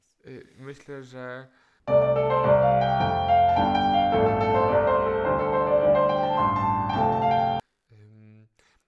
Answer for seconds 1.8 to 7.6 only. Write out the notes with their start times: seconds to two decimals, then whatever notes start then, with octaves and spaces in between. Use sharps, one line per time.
1.87 C2 C3 A3 D5
2.02 D5
2.16 A4
2.30 C5
2.44 C2 C3 G3 D5
2.62 F5
2.81 G5
2.99 F2 F3 A3 G5
3.28 F5
3.49 A5
3.56 G1 G2 D3 G3 G5
3.75 G5
3.94 F5
4.12 A1 G2 F3 A3 A4
4.26 A4
4.41 A4
4.54 C5
4.68 C2 C3 A3 D5
4.87 C5
5.06 A4
5.24 D2 D3 G3 C5
5.39 A4
5.53 C5
5.67 D5
5.81 D2 D3 G3 D5
5.95 C5
6.09 G5
6.23 A5
6.37 A1 G2 G3 C6
6.56 A5
6.89 G5
6.93 D2 C3 F3 A3 A5
7.12 A5
7.22 F5
7.31 G5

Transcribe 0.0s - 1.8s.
Y, Myślę, że